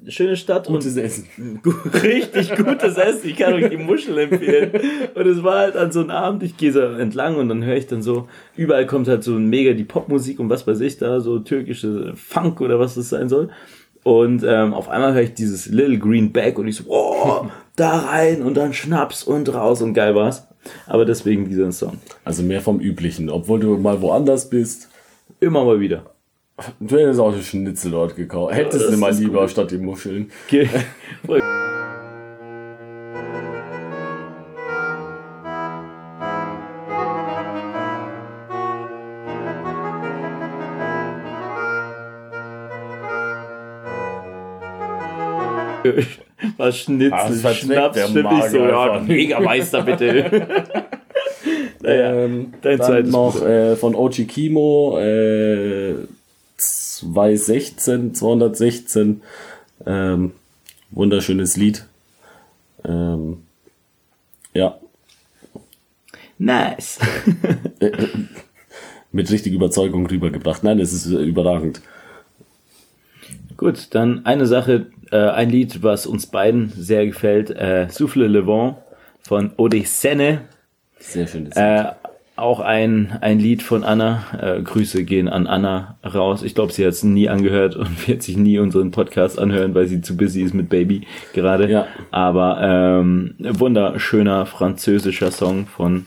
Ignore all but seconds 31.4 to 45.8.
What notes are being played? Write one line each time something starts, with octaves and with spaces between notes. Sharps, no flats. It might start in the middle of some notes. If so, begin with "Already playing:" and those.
Already playing: G#2 A#4
A#2
A#2
A#2
A#2
E2 B4
B4
E2 A#4
B4
D#3 C#5
D#3
B4
E2 A#4
E2
E2 E4
E2
G#2 E4
E3
G#4
G#2 F#4
E4
D#4
G#2 E4
D#4
A#2 E4
A#2
A#2 F#4
A#2
E2 D#4
E4
E2 F#4
G#4
C#3 A#4
E4
E2 E4
D#4
A#2 E4
A#2
D#4
E4
F#4
G#4
A#2 A#4
A#2
A#2 A#4
A#2 B4
B4
G#4
A#2 A#4
A#2
F#2 B4
F#2
F#2 A#4
G#4
E3 B4
G#4
A#2 F#4
E4
D#4